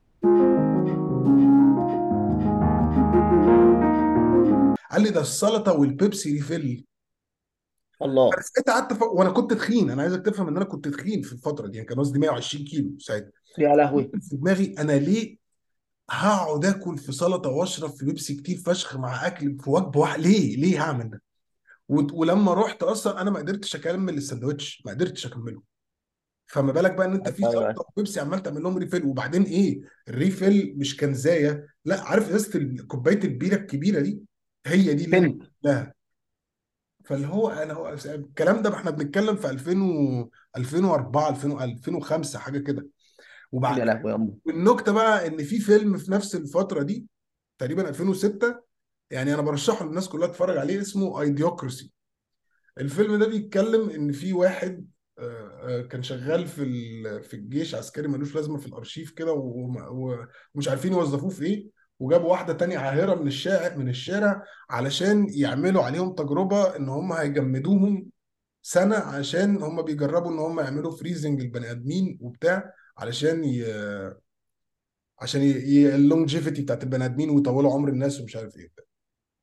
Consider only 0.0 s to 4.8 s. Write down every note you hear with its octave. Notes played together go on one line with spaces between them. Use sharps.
G#3 F4
C4
D#3
F#3
F#3
C3
G#3 C#4
G#3
D#4
F4
F4
G#2
D#2
G#3
D#2
D#2 A#3
G#3 C4
G#3 F4
F3 F4
D#4
A#3 F4
A#3
D#4
D#4
A#2
C4 F4
D#4
G#3
C#4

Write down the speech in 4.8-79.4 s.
قال لي ده السلطة والبيبسي refill. الله. ساعتها قعدت ف... وأنا كنت تخين. أنا عايزك تفهم إن أنا كنت تخين في الفترة دي. يعني كان وزني 120 كيلو ساعتها. يا لهوي. في دماغي أنا ليه هقعد آكل في سلطة وأشرب في بيبسي كتير فشخ مع أكل في وجبه واحدة ليه؟ ليه هعمل ده. ولما رحت أصلا أنا ما قدرتش أكمل السندوتش ما قدرتش أكمله. فما بالك بقى إن أنت في أيوه أيوه. سلطة وبيبسي عمال تعمل لهم refill وبعدين إيه؟ ال refill مش كنزاية. لأ عارف ازازه ال- كوبايه البيرة الكبيرة دي؟ هي دي اللي لها فاللي هو أنا هو الكلام ده إحنا بنتكلم في 2000 و 2004 2000 2005 حاجة كده. يا وبعد لهوي يا أمه والنكتة بقى إن في فيلم في نفس الفترة دي تقريبا 2006 يعني أنا برشحه للناس كلها تتفرج عليه اسمه Idiocracy الفيلم ده بيتكلم إن في واحد آه، آه، كان شغال في في الجيش عسكري ملوش لازمة في الأرشيف كده ومش عارفين يوظفوه في إيه وجابوا واحدة تانية عاهرة من الشارع من الشارع علشان يعملوا عليهم تجربة إن هم هيجمدوهم سنة عشان هم بيجربوا إن هم يعملوا freezing البني آدمين وبتاع. علشان ي... عشان ال longevity بتاعت البني آدمين ويطولوا عمر الناس ومش عارف إيه.